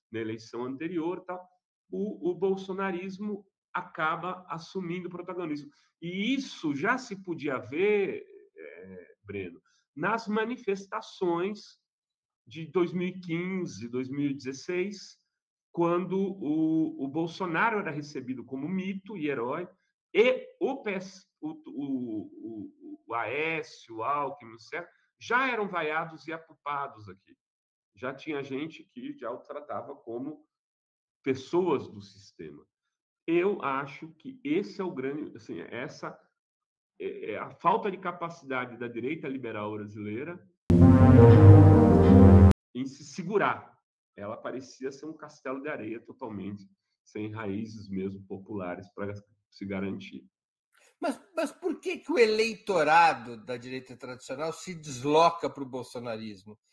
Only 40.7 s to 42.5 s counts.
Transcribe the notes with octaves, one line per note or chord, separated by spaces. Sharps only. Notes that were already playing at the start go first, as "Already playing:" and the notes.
Already playing: G1 F2
G1 C3
G1
A#2 A#4
G#2
D#3
G2
G#2
G2 D#3
A#3
F2 G4
G2